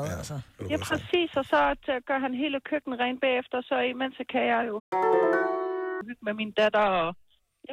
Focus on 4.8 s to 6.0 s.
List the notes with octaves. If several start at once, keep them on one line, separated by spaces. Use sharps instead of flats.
F#3
A4
F3
E4
F#4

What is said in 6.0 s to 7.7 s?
hygge med min datter, og